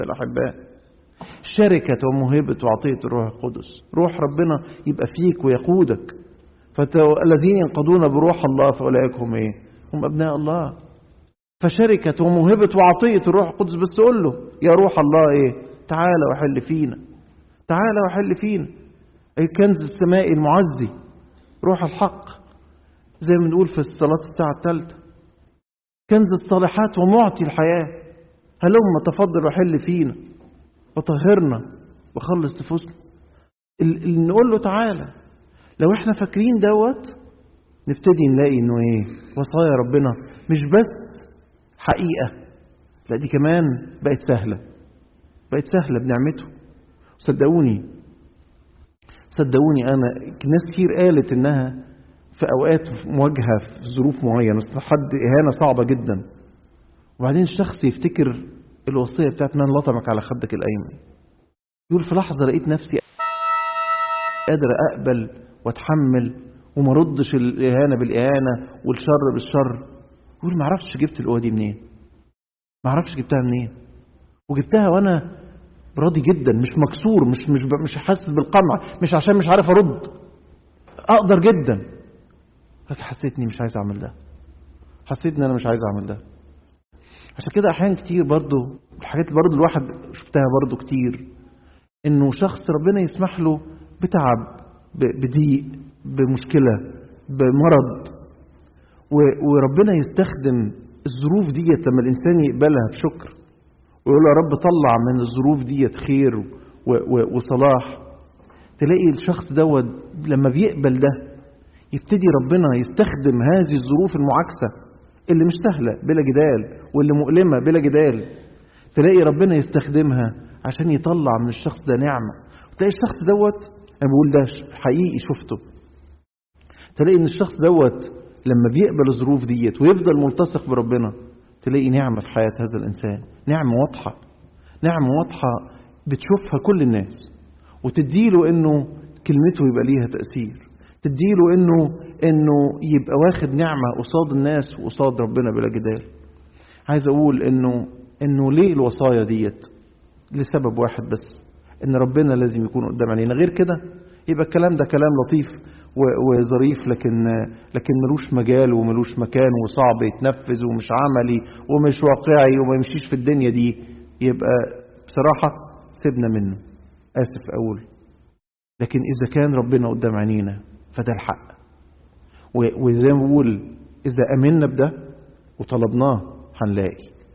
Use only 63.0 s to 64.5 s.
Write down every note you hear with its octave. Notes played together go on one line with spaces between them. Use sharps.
E5 A#5 E6